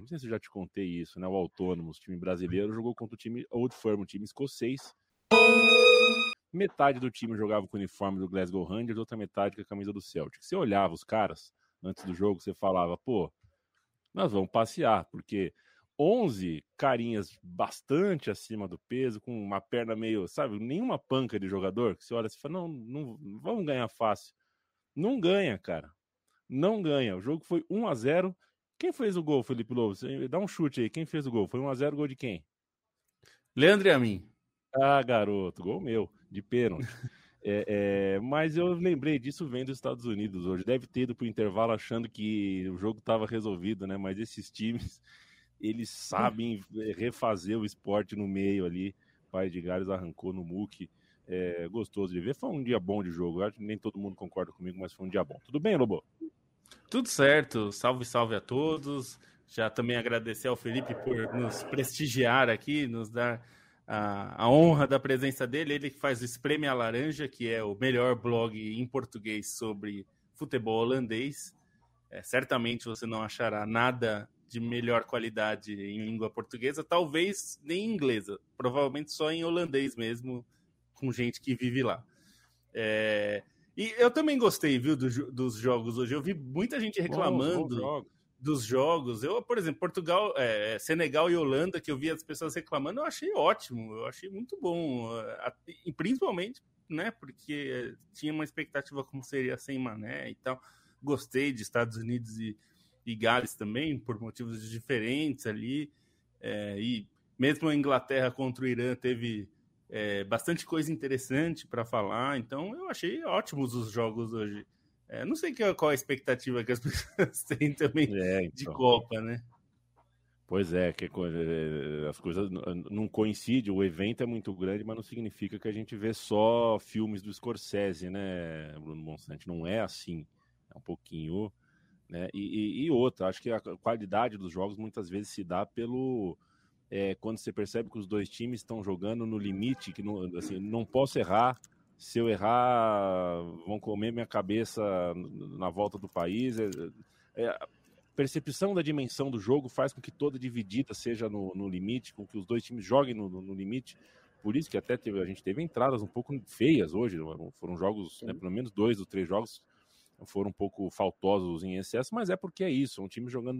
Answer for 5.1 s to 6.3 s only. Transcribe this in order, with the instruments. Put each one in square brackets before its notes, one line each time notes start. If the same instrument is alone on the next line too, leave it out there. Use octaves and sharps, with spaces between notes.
[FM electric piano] A3 A#3 B4 [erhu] D#6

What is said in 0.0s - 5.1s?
Não sei se eu já te contei isso, né? O Autônomos, time brasileiro, jogou contra o time Old Firm, um time escocês.